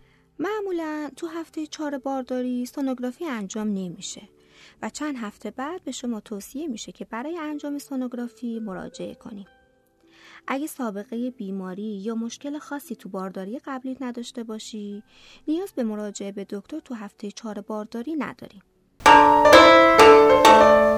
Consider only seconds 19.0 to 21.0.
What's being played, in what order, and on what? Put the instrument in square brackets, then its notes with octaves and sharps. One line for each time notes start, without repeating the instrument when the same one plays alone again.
[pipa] D3 [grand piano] A#5
[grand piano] D5
[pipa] E4 [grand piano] C5
[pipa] D3 [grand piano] A4
[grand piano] C5
[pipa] A3
[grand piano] D5